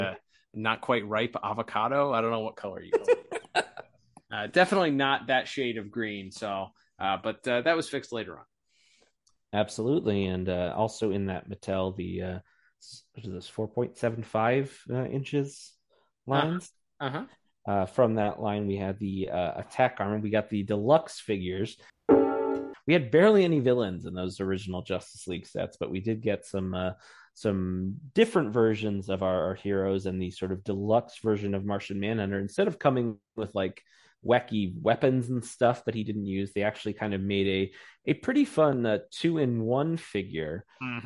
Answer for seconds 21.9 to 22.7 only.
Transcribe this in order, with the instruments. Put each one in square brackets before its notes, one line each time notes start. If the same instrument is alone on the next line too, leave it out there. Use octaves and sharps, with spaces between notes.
[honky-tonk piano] C#4 D#4 G4 A4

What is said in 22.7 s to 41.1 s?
We had barely any villains in those original Justice League sets, but we did get some uh, some different versions of our, our heroes and the sort of deluxe version of Martian Manhunter. Instead of coming with like wacky weapons and stuff that he didn't use, they actually kind of made a a pretty fun uh, two in one figure Mhm.